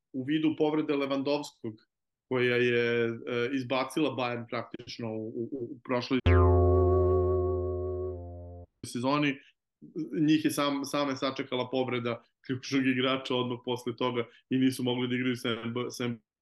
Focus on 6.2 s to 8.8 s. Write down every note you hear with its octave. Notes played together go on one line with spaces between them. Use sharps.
F2 F#4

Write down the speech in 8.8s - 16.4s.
sezoni, njih je sam, same sačekala povreda ključnog igrača odmah posle toga i nisu mogli da igraju sem, sem